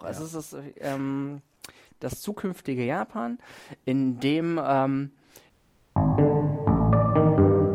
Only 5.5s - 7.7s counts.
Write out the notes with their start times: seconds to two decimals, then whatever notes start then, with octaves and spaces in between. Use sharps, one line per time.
5.96 G#1
6.18 D3
6.67 A1
6.93 D5
7.16 D#3
7.38 G2